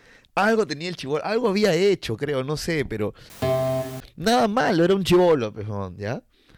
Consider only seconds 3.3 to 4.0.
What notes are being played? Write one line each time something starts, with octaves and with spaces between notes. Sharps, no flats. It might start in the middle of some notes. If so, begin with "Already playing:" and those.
C3